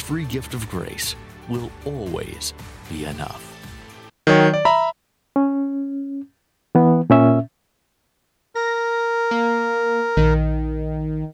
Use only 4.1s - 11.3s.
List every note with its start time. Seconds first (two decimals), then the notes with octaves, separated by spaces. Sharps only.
4.27 D#3 F#3 C#5 G5
4.54 D5
4.65 E5 A#5 B5
5.36 C#4
6.75 E3 B3
7.10 A#2 C#4 E5
8.55 A#4 A#6
9.31 A#3
10.17 A#1 D#3